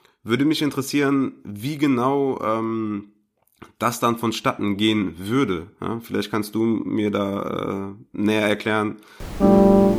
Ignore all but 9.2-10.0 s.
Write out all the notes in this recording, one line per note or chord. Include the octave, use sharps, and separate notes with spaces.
A2 F3 G3 A3 D4 G4